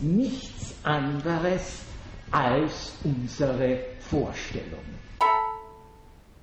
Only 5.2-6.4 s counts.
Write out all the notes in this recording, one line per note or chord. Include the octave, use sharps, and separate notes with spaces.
A4 E5 A#5 B5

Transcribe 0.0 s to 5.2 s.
nichts anderes als unsere Vorstellung.